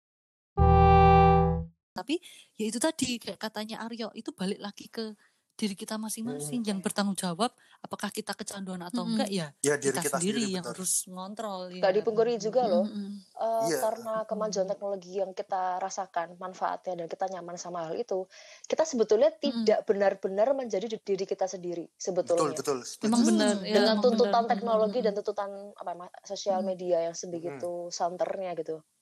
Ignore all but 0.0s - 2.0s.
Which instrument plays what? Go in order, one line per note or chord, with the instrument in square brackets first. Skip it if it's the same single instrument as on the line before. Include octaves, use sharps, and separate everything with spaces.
[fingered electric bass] D#1 [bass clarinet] E3 [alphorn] G4